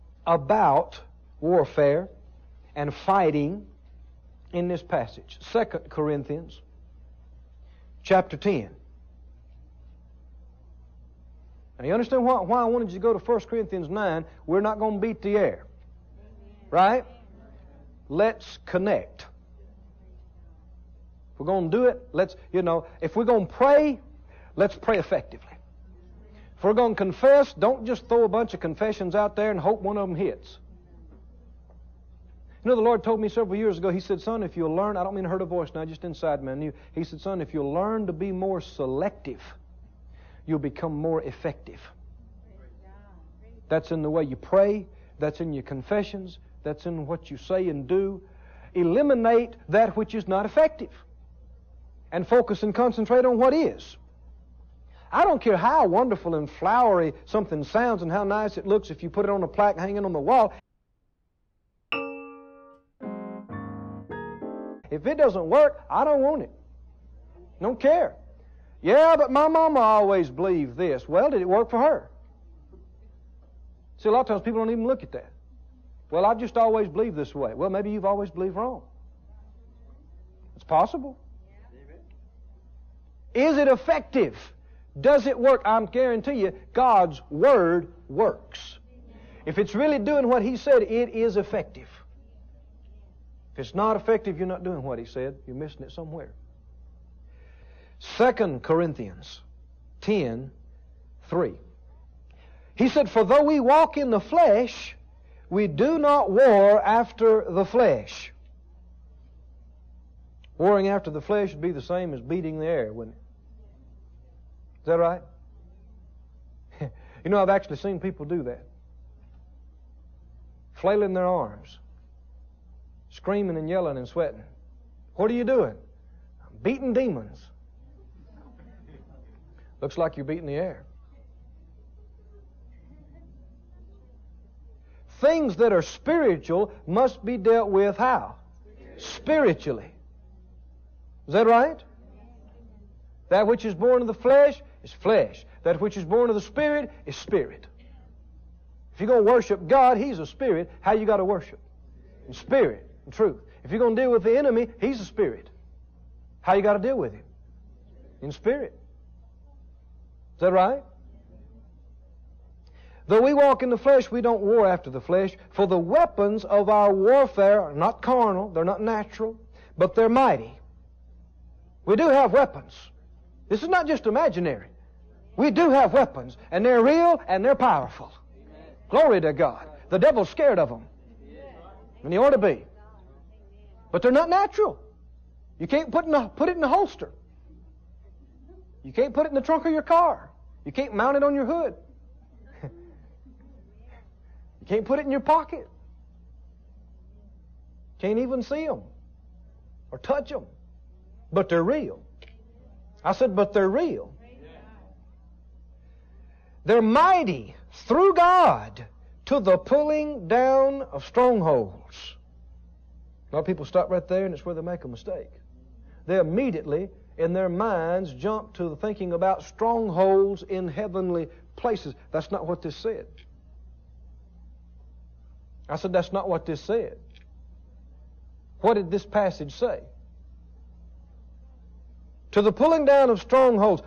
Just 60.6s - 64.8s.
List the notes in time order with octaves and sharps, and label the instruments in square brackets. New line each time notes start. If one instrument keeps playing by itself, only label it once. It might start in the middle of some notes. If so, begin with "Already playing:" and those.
[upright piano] C#4 A#4 D6 E7
[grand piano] F#3 G#3 C4
D#2 G#2 C#4 C#6 A6
D1 A#3 G#4 A#5 G#6
A3 C4 D4 D#4 G4 A4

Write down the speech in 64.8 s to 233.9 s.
If it doesn't work, I don't want it. Don't care. Yeah, but my mama always believed this. Well, did it work for her? See, a lot of times people don't even look at that. Well, I've just always believed this way. Well, maybe you've always believed wrong. It's possible. Is it effective? Does it work? I'm guarantee you, God's Word works. If it's really doing what He said, it is effective. If it's not effective, you're not doing what He said. You're missing it somewhere. Second Corinthians 10, 3. He said, For though we walk in the flesh, we do not war after the flesh. Warring after the flesh would be the same as beating the air, wouldn't it? Is that right? you know, I've actually seen people do that. Flailing their arms, screaming and yelling and sweating. What are you doing? I'm beating demons. Looks like you're beating the air. Things that are spiritual must be dealt with how? Spiritually. Is that right? That which is born of the flesh is flesh. That which is born of the Spirit is spirit. If you're going to worship God, He's a spirit. How you got to worship? In spirit and truth. If you're going to deal with the enemy, He's a spirit. How you got to deal with him? In spirit. Is that right? Though we walk in the flesh, we don't war after the flesh, for the weapons of our warfare are not carnal, they're not natural, but they're mighty. We do have weapons. This is not just imaginary. We do have weapons, and they're real and they're powerful. Amen. Glory to God. The devil's scared of them. And he ought to be. But they're not natural. You can't put, in put it in a holster. You can't put it in the trunk of your car. You can't mount it on your hood. Can't put it in your pocket. Can't even see them or touch them. But they're real. I said, but they're real. They're mighty through God to the pulling down of strongholds. A lot of people stop right there and it's where they make a mistake. They immediately in their minds jump to thinking about strongholds in heavenly places. That's not what this said. I said, that's not what this said. What did this passage say? To the pulling down of strongholds.